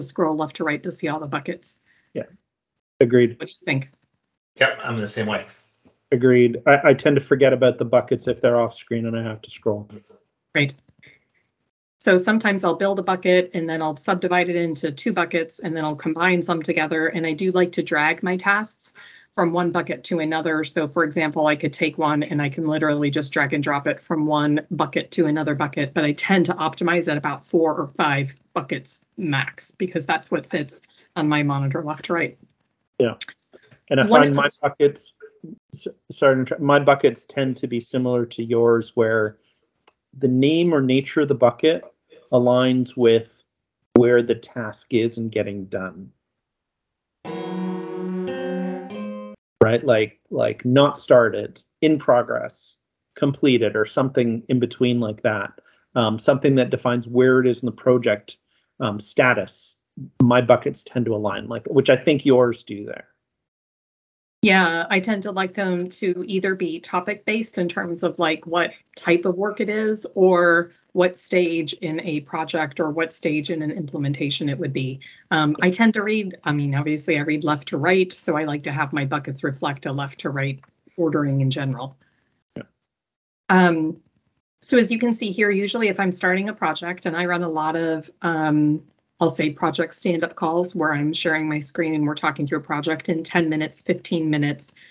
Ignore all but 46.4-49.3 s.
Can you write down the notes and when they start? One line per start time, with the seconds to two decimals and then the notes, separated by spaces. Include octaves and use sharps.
47.25 E3 F#3 A#3 A#4
48.27 C4
48.90 G#3 C5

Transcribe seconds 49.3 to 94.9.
Right? Like, like not started, in progress, completed, or something in between like that. Um, something that defines where it is in the project um, status. My buckets tend to align like, which I think yours do there. Yeah, I tend to like them to either be topic based in terms of like what type of work it is or what stage in a project or what stage in an implementation it would be. Um, I tend to read, I mean, obviously I read left to right, so I like to have my buckets reflect a left to right ordering in general. Yeah. Um, so as you can see here, usually if I'm starting a project and I run a lot of um, I'll say project stand-up calls where I'm sharing my screen and we're talking through a project in 10 minutes, 15 minutes,